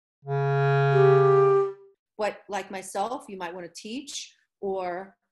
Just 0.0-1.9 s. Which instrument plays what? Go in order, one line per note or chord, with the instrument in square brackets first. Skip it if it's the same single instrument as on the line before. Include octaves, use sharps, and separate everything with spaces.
[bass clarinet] C#3
[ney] G4